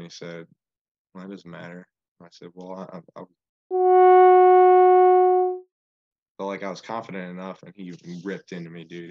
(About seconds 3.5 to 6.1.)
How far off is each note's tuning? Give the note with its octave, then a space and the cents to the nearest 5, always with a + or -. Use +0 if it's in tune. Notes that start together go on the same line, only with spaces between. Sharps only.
F#4 -15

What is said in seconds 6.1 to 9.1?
felt like I was confident enough. And he ripped into me, dude.